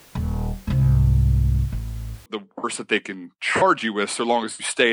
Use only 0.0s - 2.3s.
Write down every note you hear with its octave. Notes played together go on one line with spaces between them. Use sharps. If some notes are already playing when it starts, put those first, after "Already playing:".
D#1
C2 G#2
A1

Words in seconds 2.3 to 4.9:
the worst that they can charge you with, so long as you stay